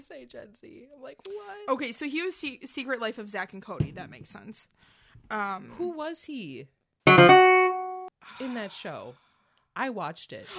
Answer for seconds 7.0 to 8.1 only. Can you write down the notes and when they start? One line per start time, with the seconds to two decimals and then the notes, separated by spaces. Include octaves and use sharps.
7.07 F#3
7.18 F3
7.29 F#4